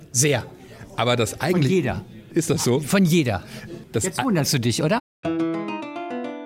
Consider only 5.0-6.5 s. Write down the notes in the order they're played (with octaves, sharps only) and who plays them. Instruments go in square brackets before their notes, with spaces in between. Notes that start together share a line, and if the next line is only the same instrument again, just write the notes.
[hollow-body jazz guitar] E3 [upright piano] E4
[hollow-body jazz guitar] E3
G#3
D#4
D4
F4
B3
D4